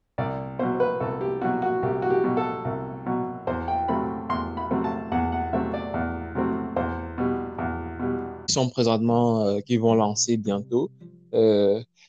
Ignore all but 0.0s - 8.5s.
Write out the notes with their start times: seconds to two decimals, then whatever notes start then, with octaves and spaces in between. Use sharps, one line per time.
0.18 C2 D5
0.59 B2 C5
0.63 F#3
0.80 B4
1.00 C2 A4
1.21 G4
1.41 B2 F#3 F#4
1.62 F#4
1.83 C2 G4
2.02 F#4
2.10 G4
2.24 B2 F#3
2.37 A4
2.65 C2
3.06 B2 F#3
3.47 E2 C5
3.68 G5
3.88 C3 F#3 A3 C4 B5
4.29 E2 C6
4.57 B5
4.71 C3 F#3 A3 C4
4.84 A5
5.12 E2 F#5
5.32 F#5
5.53 C3 F#3 A3 C4 E5
5.74 D5
5.94 E2
6.35 C3 F#3 A3 C4
6.76 E2 C5
7.18 B2 G3
7.58 E2
8.00 B2 G3